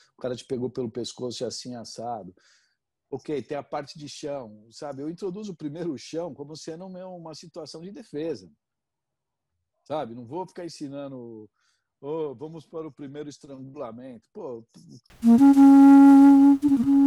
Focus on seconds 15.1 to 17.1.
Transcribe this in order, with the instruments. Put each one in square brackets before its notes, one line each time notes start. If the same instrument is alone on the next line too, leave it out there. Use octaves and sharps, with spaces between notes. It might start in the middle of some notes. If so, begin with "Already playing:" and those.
[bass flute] A#3
C#4
C#4
D4
C#4
A#3
C#4